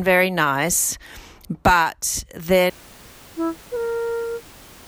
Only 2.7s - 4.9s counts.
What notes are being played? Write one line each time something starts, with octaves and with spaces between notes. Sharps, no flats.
E4
B4
A#4